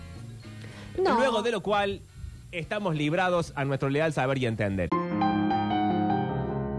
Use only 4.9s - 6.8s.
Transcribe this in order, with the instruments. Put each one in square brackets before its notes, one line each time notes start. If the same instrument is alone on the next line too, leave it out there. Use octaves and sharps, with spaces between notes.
[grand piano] F3 C6
G#2
G5
G#2
G#2 G5
G#2 F#5
F3 F#5
C3 G5
C#2
C#2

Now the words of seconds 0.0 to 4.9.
No. Luego de lo cual, estamos librados a nuestro leal saber y entender.